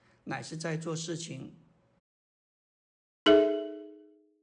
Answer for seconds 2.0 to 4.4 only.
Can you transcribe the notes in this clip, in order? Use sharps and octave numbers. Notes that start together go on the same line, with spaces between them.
D#4 G#4 A4 E5